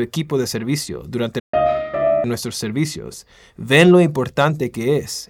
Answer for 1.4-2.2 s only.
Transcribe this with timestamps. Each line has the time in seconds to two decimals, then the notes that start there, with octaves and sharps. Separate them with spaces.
1.53 D#5 F5
1.94 D5 E5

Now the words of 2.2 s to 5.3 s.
nuestros servicios, ven lo importante que es